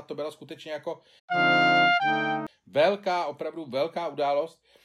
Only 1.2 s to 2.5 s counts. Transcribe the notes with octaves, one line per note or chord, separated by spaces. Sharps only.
D3 F3 C4 D#4 F5
D3 A3 D#4 G5